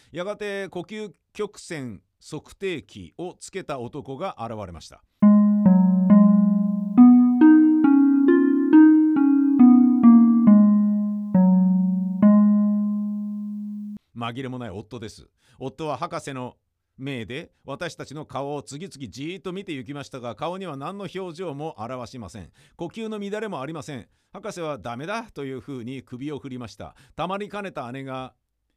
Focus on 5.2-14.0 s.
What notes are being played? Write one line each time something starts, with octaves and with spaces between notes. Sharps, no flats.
G#3
F#3
G#3
B3
D#4
C#4
F4
D#4
C#4
B3
A#3
G#3
F#3
G#3